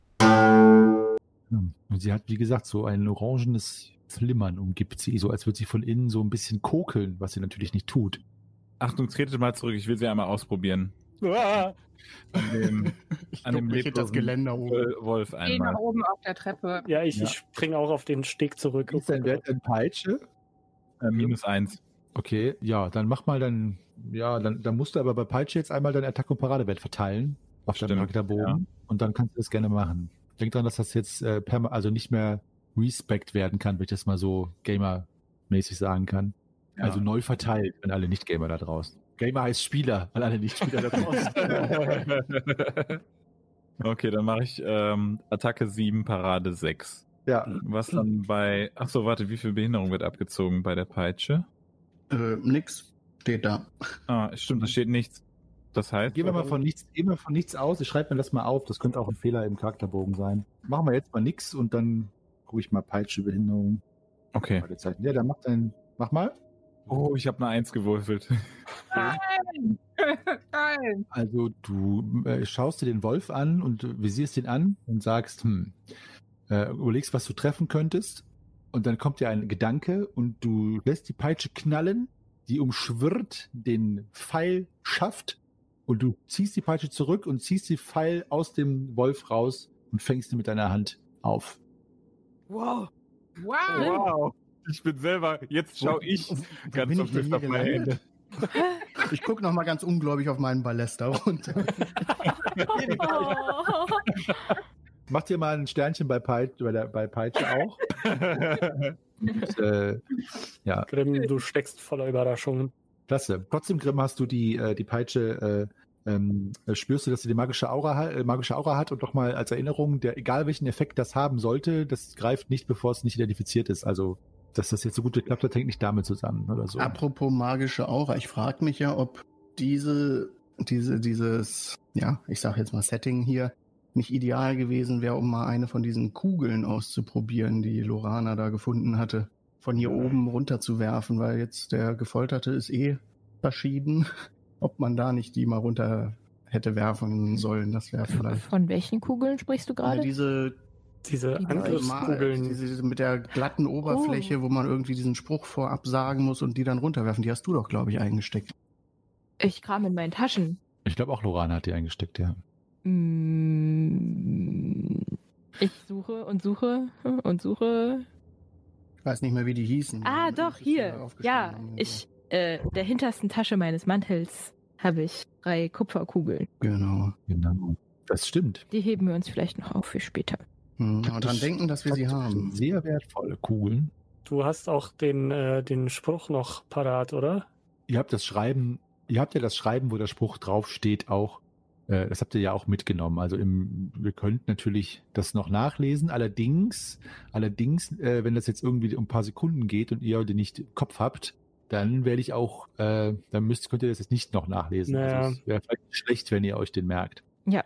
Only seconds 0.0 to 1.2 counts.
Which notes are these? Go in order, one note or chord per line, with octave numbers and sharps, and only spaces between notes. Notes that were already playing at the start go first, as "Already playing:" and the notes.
A2